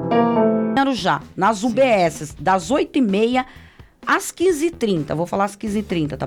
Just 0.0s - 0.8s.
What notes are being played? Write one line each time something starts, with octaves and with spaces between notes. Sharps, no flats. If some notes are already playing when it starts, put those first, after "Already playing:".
Already playing: F2 C3 E3
A#3 A#4
A3 A4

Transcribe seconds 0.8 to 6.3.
Arujá, nas UBS, das 8h30 às 15h30. Vou falar às 15h30, tá